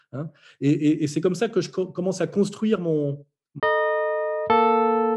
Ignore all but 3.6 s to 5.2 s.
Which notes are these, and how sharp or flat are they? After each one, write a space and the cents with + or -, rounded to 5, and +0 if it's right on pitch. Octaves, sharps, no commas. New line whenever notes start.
A4 +0 D#5 -20 A#5 +40
A#3 +0 A4 +0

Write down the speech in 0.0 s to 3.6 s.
hein. Et, c'est comme ça que je co- commence à construire mon,